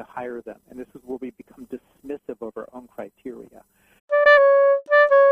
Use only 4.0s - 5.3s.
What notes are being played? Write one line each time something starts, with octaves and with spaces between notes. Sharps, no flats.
D5
D5
C#5
D5
C#5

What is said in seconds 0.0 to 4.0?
to hire them. And this is where we become dismissive of our own criteria.